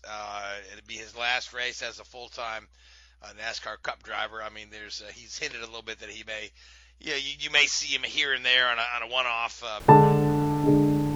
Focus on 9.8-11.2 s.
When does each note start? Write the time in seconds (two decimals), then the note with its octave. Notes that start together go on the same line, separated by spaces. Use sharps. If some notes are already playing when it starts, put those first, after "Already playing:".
9.88 D3 G#3 D4 A5
10.63 D3 G#3 D4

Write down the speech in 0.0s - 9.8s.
Uh, it'll be his last race as a full time uh, NASCAR Cup driver. I mean, there's uh, he's hinted a little bit that he may. Yeah, you, you may see him here and there on a, on a one-off uh,